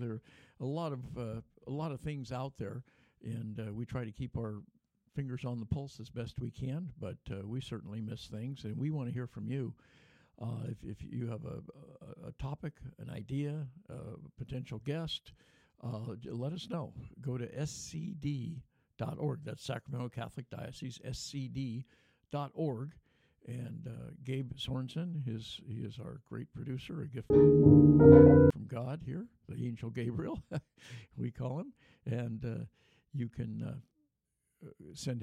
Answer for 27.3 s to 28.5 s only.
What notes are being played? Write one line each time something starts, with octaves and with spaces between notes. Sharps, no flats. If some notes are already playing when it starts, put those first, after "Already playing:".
Already playing: D#2 D3 G#4
D#2 D3
F2 D3 A#4
B4
B4